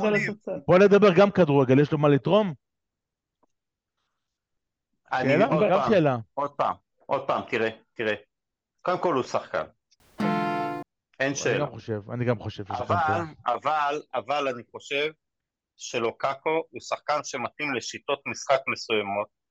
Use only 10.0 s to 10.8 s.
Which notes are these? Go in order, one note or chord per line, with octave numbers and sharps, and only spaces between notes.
B2 D3 E3 F#3 G#3 F4 A4 F5